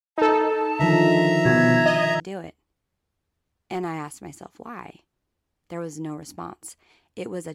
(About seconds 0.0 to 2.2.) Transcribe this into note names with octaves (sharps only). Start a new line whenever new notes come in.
D#4 A4 A5
D3 D#3 F3 E5 A#5
B2 G#6
D#5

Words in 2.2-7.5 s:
do it. And I asked myself, Why? There was no response. It was a